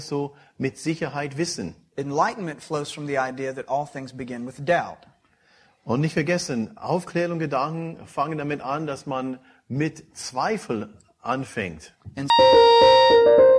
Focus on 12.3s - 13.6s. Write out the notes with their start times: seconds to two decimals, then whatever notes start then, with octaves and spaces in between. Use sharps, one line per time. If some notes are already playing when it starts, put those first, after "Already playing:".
Already playing: A#5
12.39 C5
12.53 A#4
12.81 C5
13.10 A#4
13.26 D5
13.38 C5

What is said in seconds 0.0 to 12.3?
so mit Sicherheit wissen. Enlightenment flows from the idea that all things begin with doubt. Und nicht vergessen, Aufklärung Gedanken fangen damit an, dass man mit Zweifel anfängt. And